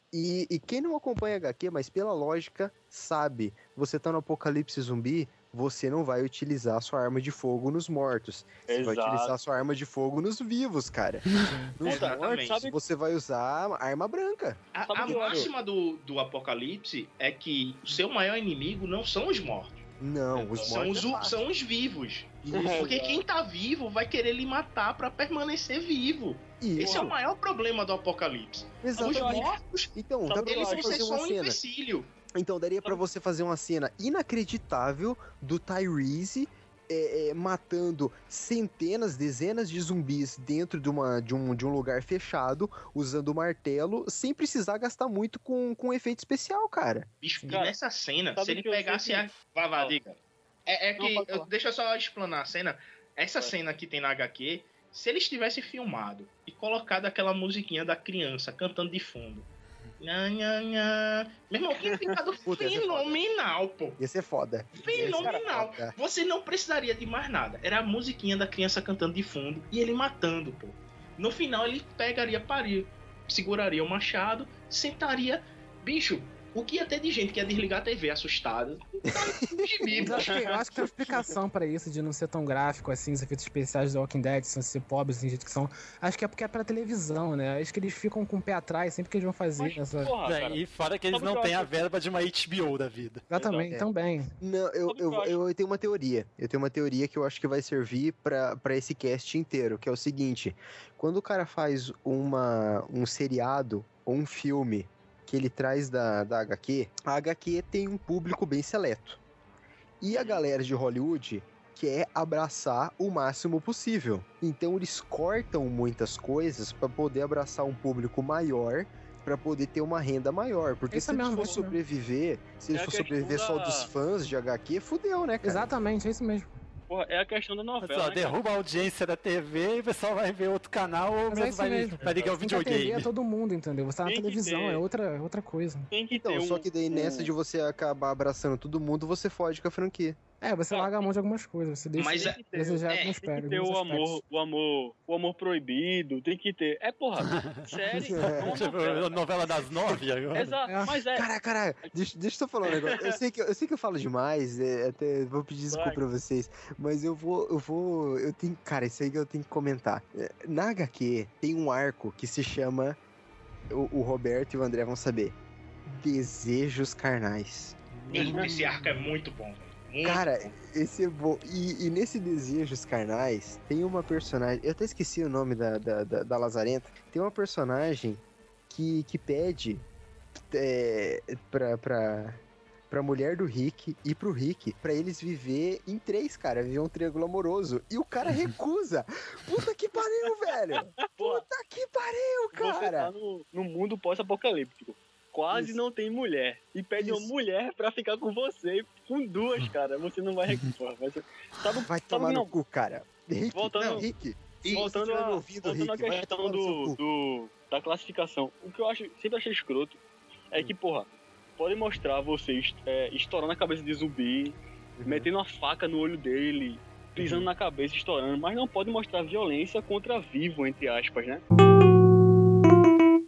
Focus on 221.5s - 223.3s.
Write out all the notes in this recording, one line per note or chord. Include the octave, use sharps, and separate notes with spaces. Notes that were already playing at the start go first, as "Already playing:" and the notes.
Already playing: A2 F3
G4
F#4
E4
F4
E4
E4